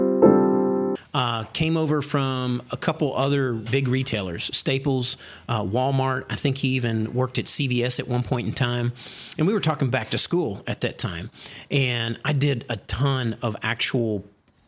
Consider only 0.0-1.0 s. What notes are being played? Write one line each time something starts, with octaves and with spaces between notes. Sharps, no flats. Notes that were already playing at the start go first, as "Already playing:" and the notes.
Already playing: G3 C4 F4
G3 C4 F4 A4 C5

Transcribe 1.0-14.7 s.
uh, came over from a couple other big retailers, Staples, uh, Walmart. I think he even worked at CVS at one point in time. And we were talking back to school at that time. And I did a ton of actual